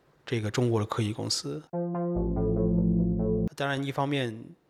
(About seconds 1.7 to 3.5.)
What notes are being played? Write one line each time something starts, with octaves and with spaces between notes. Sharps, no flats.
F3
F3
A1
A2
A2
A1
A1
A2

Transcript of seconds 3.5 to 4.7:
当然，一方面